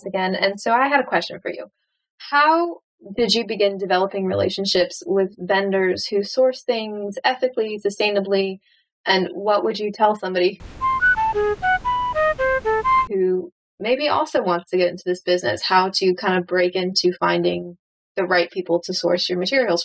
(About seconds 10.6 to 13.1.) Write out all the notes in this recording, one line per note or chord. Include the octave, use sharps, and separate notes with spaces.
C6
F#6
A5
G#4
F#5
B5
D#5
C5
A4
C6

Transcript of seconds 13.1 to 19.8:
who maybe also wants to get into this business? How to kind of break into finding the right people to source your materials